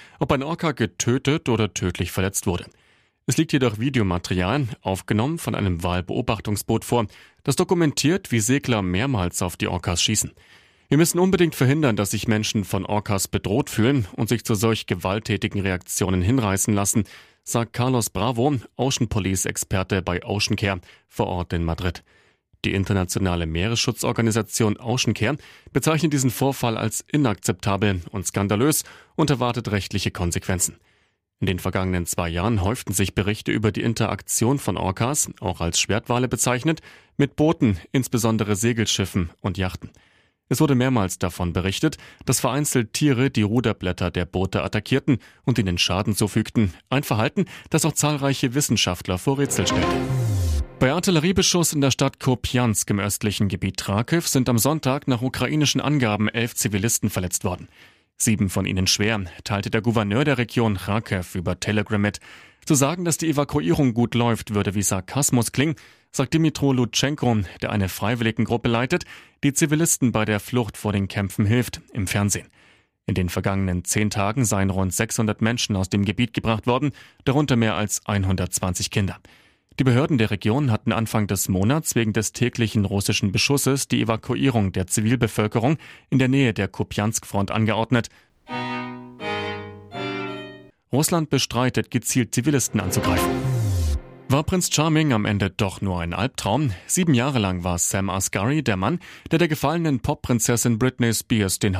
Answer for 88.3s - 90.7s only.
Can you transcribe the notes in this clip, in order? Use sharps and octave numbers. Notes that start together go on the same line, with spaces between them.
B2 B3 D#4 G5
G2 D#3 G#3 D#5
B2 G3 D4 F5
D#5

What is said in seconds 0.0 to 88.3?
ob ein Orca getötet oder tödlich verletzt wurde. Es liegt jedoch Videomaterial, aufgenommen von einem Wahlbeobachtungsboot vor, das dokumentiert, wie Segler mehrmals auf die Orcas schießen. Wir müssen unbedingt verhindern, dass sich Menschen von Orcas bedroht fühlen und sich zu solch gewalttätigen Reaktionen hinreißen lassen, sagt Carlos Bravo, Ocean Police-Experte bei Ocean Care vor Ort in Madrid. Die internationale Meeresschutzorganisation Ocean Care bezeichnet diesen Vorfall als inakzeptabel und skandalös und erwartet rechtliche Konsequenzen. In den vergangenen zwei Jahren häuften sich Berichte über die Interaktion von Orcas, auch als Schwertwale bezeichnet, mit Booten, insbesondere Segelschiffen und Yachten. Es wurde mehrmals davon berichtet, dass vereinzelt Tiere die Ruderblätter der Boote attackierten und ihnen Schaden zufügten. Ein Verhalten, das auch zahlreiche Wissenschaftler vor Rätsel stellte. Bei Artilleriebeschuss in der Stadt Kopiansk im östlichen Gebiet Trakiw sind am Sonntag nach ukrainischen Angaben elf Zivilisten verletzt worden. Sieben von ihnen schwer, teilte der Gouverneur der Region Kharkiv über Telegram mit. Zu sagen, dass die Evakuierung gut läuft, würde wie Sarkasmus klingen, sagt Dimitro Lutschenko, der eine Freiwilligengruppe leitet, die Zivilisten bei der Flucht vor den Kämpfen hilft, im Fernsehen. In den vergangenen zehn Tagen seien rund 600 Menschen aus dem Gebiet gebracht worden, darunter mehr als 120 Kinder. Die Behörden der Region hatten Anfang des Monats wegen des täglichen russischen Beschusses die Evakuierung der Zivilbevölkerung in der Nähe der Kupiansk-Front angeordnet.